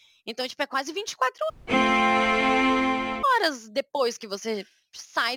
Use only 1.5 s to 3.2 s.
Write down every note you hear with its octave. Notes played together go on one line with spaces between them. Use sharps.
A3 C4 F4 A4